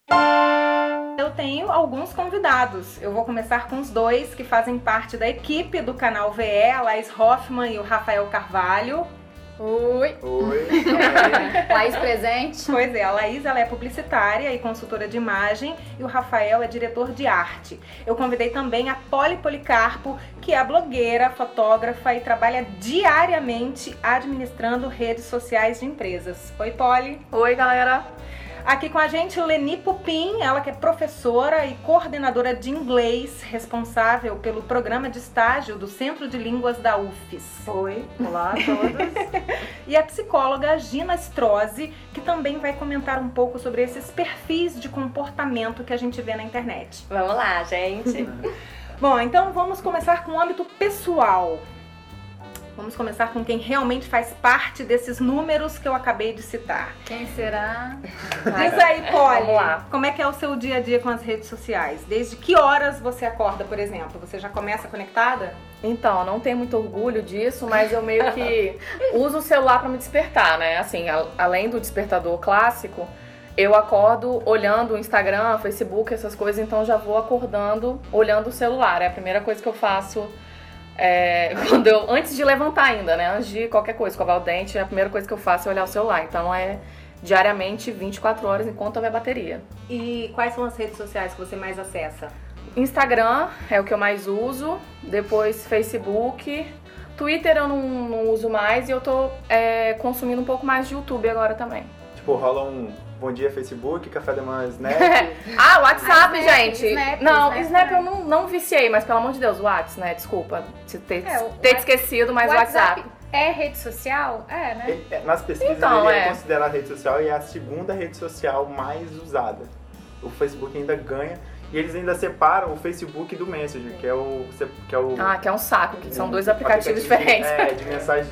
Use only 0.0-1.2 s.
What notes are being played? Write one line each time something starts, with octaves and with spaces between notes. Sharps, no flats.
D4 F5 A5 C6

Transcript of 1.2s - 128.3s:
eu tenho alguns convidados. Eu vou começar com os dois que fazem parte da equipe do canal VE, a Laís Hoffman e o Rafael Carvalho. Oi. Oi. Laís presente. Pois é, a Laís ela é publicitária e consultora de imagem e o Rafael é diretor de arte. Eu convidei também a Poli Policarpo, que é blogueira, fotógrafa e trabalha diariamente administrando redes sociais de empresas. Oi, Poli. Oi, galera. Aqui com a gente Leni Pupim, ela que é professora e coordenadora de inglês, responsável pelo programa de estágio do Centro de Línguas da UFES. Oi, olá a todos. e a psicóloga Gina Strozzi, que também vai comentar um pouco sobre esses perfis de comportamento que a gente vê na internet. Vamos lá, gente. Bom, então vamos começar com o âmbito pessoal. Vamos começar com quem realmente faz parte desses números que eu acabei de citar. Quem será? Diz aí, Polly, Vamos lá. como é que é o seu dia a dia com as redes sociais? Desde que horas você acorda, por exemplo? Você já começa conectada? Então, eu não tenho muito orgulho disso, mas eu meio que uso o celular pra me despertar, né? Assim, a- além do despertador clássico, eu acordo olhando o Instagram, Facebook, essas coisas, então já vou acordando olhando o celular. É a primeira coisa que eu faço é, quando eu, antes de levantar ainda, né? Antes de qualquer coisa, escovar o dente, a primeira coisa que eu faço é olhar o celular. Então é diariamente 24 horas enquanto houver bateria. E quais são as redes sociais que você mais acessa? Instagram é o que eu mais uso, depois Facebook, Twitter eu não, não uso mais e eu tô é, consumindo um pouco mais de YouTube agora também. tipo, rola um bom dia Facebook, café da manhã Snap. ah, WhatsApp, Ah, Snap, gente! Snap, não, Snap Snap, eu não, não viciei, mas pelo amor de Deus, WhatsApp, né? Desculpa te ter, É, ter esquecido, mas WhatsApp. é rede social? É, né? Ele- Nas pesquisas Então, ele é é. considerado rede social e é a segunda rede social mais usada. O Facebook ainda ganha e eles ainda separam o Facebook do Messenger, que é o que é o Ah, que é um saco, que são dois aplicativos aplicativo de- diferentes. É, de mensagem